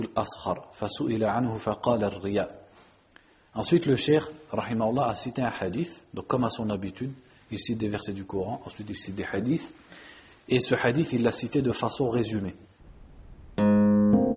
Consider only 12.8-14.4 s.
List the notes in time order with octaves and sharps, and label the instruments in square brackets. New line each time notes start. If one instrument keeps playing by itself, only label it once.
[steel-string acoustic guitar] G#2
[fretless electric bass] D2 A#3 C4